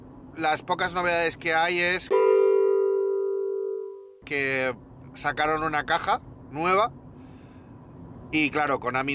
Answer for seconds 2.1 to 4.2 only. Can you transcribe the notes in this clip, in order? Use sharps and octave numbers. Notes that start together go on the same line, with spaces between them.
G4 A4 B4 B5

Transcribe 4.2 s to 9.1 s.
que sacaron una caja nueva. Y claro, Konami